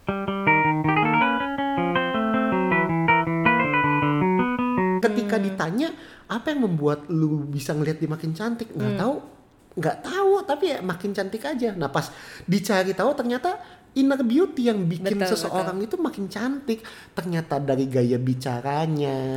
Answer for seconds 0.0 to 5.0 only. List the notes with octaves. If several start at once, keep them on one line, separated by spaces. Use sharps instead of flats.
G3
G3
D#3 A#4
D#3
D#3 G4
G#4
A#3 A4
A#4
C#4 B4
C#4
C#4
F3
C4 C5
A3
C4
F#3
E3 B4
E3
E3 A#4
E3
A#3 B4
D3 C5
B4
D3
D3
F#3
B3
B3
F#3